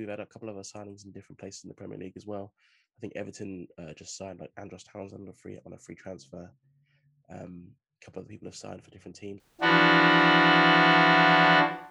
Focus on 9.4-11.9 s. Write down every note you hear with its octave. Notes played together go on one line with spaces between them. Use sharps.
E3 F3 D4 F#4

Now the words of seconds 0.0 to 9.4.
We've had a couple of other signings in different places in the Premier League as well. I think Everton uh, just signed like Andros Townsend on a free on a free transfer. Um, a couple of people have signed for different teams.